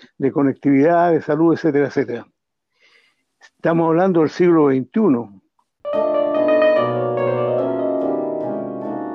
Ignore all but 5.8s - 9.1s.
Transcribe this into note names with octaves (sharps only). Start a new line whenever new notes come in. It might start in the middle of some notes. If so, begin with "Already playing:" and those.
D5
D3 F3 A3 D4 D#5
D5
B3 D#4 G#4 D#5
D#5
D#5
B2 F#3 A#3 D5
C#5
B2 F#3 A#3 C#5
C5
D5
D#5
C#3 F3 A#3 C#4 E5
D#5
D#3 G3 B3 D4
C3 F3 G#3 C#4
A#3 D#4 F#4 A4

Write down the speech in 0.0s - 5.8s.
de conectividad, de salud, etcétera, etcétera. Estamos hablando del siglo XXI,